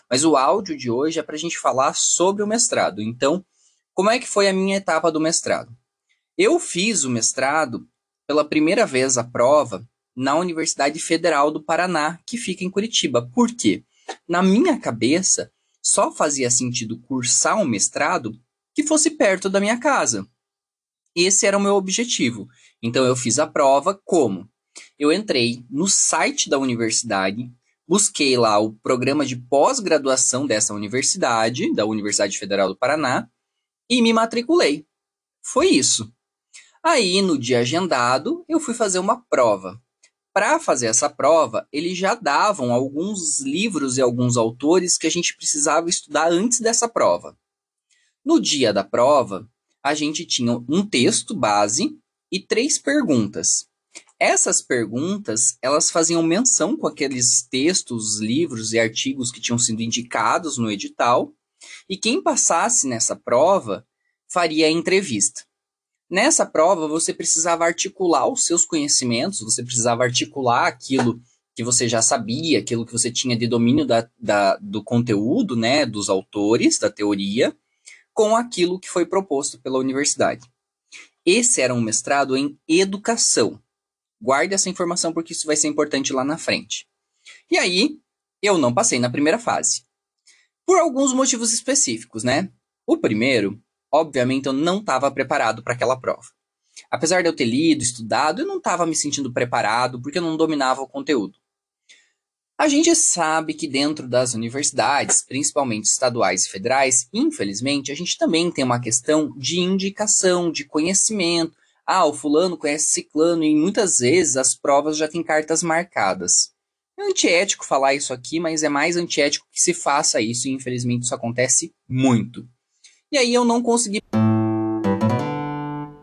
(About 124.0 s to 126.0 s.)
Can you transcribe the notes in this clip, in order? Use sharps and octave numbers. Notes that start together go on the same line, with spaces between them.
A2
G2
A2
B2
D3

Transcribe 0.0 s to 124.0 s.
Mas o áudio de hoje é para a gente falar sobre o mestrado. Então, como é que foi a minha etapa do mestrado? Eu fiz o mestrado pela primeira vez a prova na Universidade Federal do Paraná, que fica em Curitiba. Por quê? Na minha cabeça, só fazia sentido cursar um mestrado que fosse perto da minha casa. Esse era o meu objetivo. Então eu fiz a prova como? Eu entrei no site da universidade, busquei lá o programa de pós-graduação dessa universidade, da Universidade Federal do Paraná, e me matriculei. Foi isso. Aí, no dia agendado, eu fui fazer uma prova. Para fazer essa prova, eles já davam alguns livros e alguns autores que a gente precisava estudar antes dessa prova. No dia da prova, a gente tinha um texto base e três perguntas. Essas perguntas, elas faziam menção com aqueles textos, livros e artigos que tinham sido indicados no edital, e quem passasse nessa prova faria a entrevista. Nessa prova, você precisava articular os seus conhecimentos, você precisava articular aquilo que você já sabia, aquilo que você tinha de domínio da, da, do conteúdo, né, dos autores, da teoria, com aquilo que foi proposto pela universidade. Esse era um mestrado em educação. Guarde essa informação porque isso vai ser importante lá na frente. E aí, eu não passei na primeira fase. Por alguns motivos específicos, né? O primeiro, obviamente, eu não estava preparado para aquela prova. Apesar de eu ter lido, estudado, eu não estava me sentindo preparado porque eu não dominava o conteúdo. A gente sabe que dentro das universidades, principalmente estaduais e federais, infelizmente, a gente também tem uma questão de indicação, de conhecimento. Ah, o fulano conhece ciclano e muitas vezes as provas já têm cartas marcadas. É antiético falar isso aqui, mas é mais antiético que se faça isso e infelizmente isso acontece muito. E aí eu não consegui